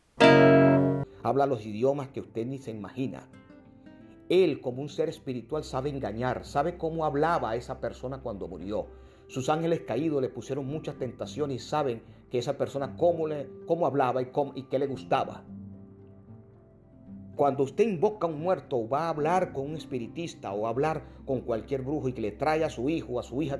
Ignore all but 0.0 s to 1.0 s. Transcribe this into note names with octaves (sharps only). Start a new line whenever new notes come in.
F#2 C#3 A#3 E4 A#4 D#5 E5